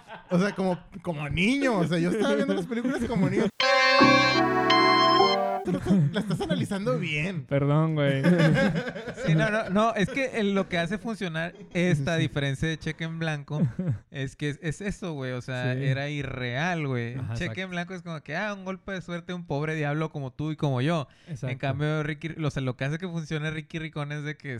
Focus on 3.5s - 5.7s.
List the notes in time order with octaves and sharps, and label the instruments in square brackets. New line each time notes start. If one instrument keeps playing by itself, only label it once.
[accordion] C5 C#5 [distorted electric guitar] G5 C6
[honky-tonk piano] C2 D4 C#6
[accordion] A3 E4 F#4
[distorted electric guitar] C6
[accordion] G3 A#3 [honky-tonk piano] G4 F#5 G5